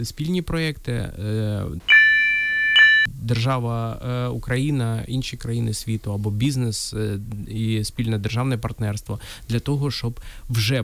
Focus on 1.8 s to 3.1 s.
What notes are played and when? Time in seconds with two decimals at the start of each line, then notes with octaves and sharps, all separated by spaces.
1.89 A6 D7 F#7
2.76 A6 D7 F#7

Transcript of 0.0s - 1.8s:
спільні проекти. Е,